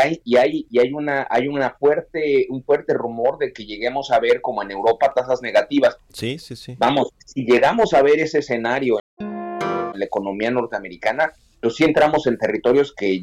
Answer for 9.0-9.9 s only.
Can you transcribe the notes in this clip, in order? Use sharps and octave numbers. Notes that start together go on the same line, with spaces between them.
G#1 G#3 F4
F2 A#2 E3 G3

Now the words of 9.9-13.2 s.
en la economía norteamericana, pues sí entramos en territorios que